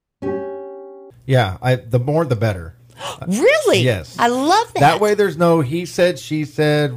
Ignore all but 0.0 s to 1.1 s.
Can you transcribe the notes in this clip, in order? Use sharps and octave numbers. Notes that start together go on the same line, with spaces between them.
C#4 G4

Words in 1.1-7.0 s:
Yeah, I, the more the better. Really? Yes. I love that. That way, there's no he said, she said.